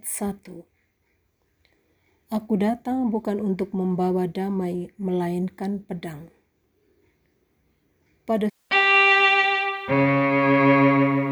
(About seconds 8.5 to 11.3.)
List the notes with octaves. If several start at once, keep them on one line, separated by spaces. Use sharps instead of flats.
G4
C#3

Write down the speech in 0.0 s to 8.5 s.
1. Aku datang bukan untuk membawa damai melainkan pedang. Pada